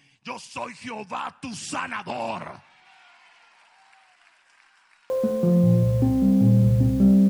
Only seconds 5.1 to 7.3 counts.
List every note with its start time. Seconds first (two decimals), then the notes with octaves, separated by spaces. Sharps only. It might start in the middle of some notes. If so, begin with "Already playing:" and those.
Already playing: C5
5.24 A3
5.43 F3
5.63 A#2
5.82 C2
6.02 C4
6.22 G3
6.41 A#2
6.61 C2
6.81 C4
7.00 G3